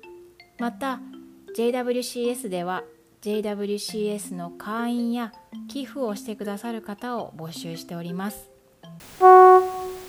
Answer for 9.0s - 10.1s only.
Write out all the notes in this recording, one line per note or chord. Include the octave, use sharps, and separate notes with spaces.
F#4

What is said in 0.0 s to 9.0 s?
また JWCS では JWCS の会員や 寄付をしてくださる方を募集しております。